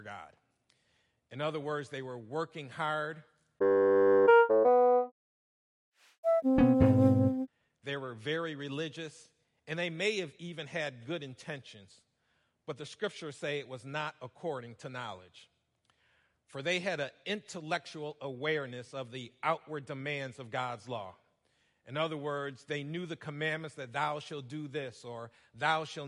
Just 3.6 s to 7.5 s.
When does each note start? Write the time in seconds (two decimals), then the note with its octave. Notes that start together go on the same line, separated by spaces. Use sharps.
3.61 G2
4.27 A#4
4.49 A2
4.64 B3
6.25 E5
6.44 C4
6.58 B2 B3 C#4
6.80 G#2 B2